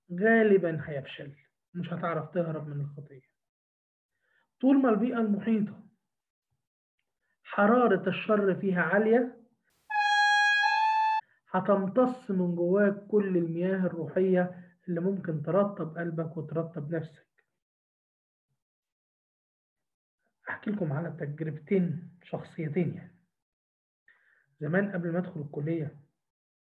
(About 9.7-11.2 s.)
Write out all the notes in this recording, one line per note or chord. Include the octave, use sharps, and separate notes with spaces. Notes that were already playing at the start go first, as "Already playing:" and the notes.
G#5
A5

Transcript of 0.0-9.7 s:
غالبا هيفشل مش هتعرف تهرب من الخطية. طول ما البيئة المحيطة حرارة الشر فيها عالية